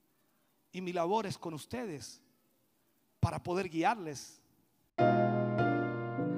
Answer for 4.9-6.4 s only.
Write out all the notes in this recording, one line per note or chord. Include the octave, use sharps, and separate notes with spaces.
B2 G#3 D#4 F4 F5
B2 A#3 D4 F4 F5
D3 F3 B3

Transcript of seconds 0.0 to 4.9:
Y mi labor es con ustedes para poder guiarles.